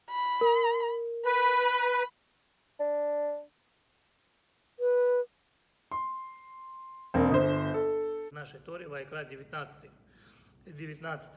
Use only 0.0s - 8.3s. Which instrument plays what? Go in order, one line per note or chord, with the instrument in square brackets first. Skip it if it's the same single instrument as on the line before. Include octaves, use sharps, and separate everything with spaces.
[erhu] B5
[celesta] A#4
[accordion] B4 [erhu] B5
[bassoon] D4
[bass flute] B4
[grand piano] C6
E1 A#3 C4
G1 C5
A4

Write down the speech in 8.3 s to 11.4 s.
нашей Торе, Вайкра 19, 19